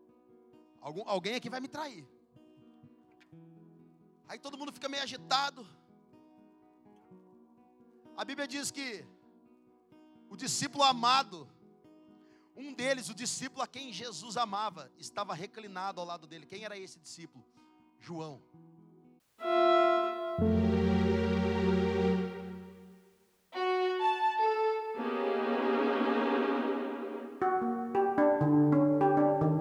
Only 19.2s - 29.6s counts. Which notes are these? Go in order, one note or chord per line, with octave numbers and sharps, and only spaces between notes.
F4 E5
F2 F#3 A3 G4 A#4
F#4
A5
A4
A#3 B3 C#4 D#4 G4 G#4
F#4
A#3
G4
D4
D3
C#4
G4
D4
D#3